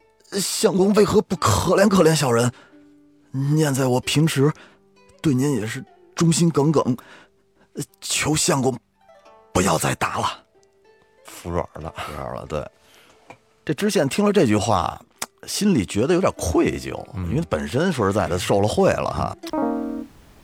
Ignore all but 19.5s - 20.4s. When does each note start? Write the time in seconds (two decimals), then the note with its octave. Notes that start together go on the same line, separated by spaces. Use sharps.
19.53 D#4
19.58 C#4
19.62 A#3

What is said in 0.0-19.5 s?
呃相公为何不可怜可怜小人？念在我平时对您也是忠心耿耿，呃求相公不要再打了。服软了，服软了，对。这知县听了这句话，心里觉得有点愧疚，因为本身说实在的受了贿了哈。